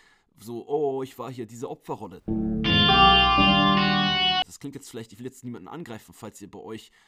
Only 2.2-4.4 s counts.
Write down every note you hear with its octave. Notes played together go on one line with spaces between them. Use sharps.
D1 A2
E2 G#2 D#3 F4
B1 G4
D#2 G3 D4
F#4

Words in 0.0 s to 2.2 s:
so, oh, ich war hier diese Opferrolle.